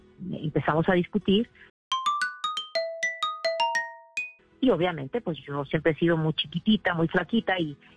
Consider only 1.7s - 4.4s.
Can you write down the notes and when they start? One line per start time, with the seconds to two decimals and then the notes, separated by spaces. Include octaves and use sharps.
1.92 C6
2.06 D6
2.22 F#6
2.44 D#6
2.57 G7
2.75 E5
3.03 B6
3.23 D#6
3.45 E5
3.60 A#5
3.75 A#6
4.17 D#7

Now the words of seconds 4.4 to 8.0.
y obviamente, pues yo siempre he sido muy chiquitita, muy flaquita y,